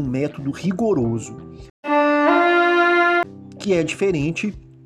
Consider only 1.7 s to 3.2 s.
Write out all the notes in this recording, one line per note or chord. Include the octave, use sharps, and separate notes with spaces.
D4
F4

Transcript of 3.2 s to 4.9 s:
que é diferente